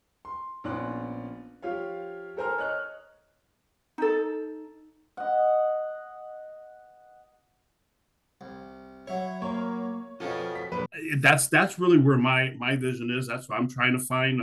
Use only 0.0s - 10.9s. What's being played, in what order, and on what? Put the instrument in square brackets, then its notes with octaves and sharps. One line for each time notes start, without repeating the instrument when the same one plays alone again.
[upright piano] C6
A#1 B3 C#4 D5 C6 F#6
F3 F4 G4 C#5 F5
A4 A#4 C5 G#5 A#5 F6
C#5 D#5 F6 F#6
[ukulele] D#4 A4
[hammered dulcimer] D#5 F#5
[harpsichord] C2
[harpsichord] F#3 E4 [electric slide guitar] C#5
[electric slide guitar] A#3 [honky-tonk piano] C#5
[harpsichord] B2 F3 C#4 [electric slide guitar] F4 A4
[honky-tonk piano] B6
[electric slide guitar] F3 A#3 [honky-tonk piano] B4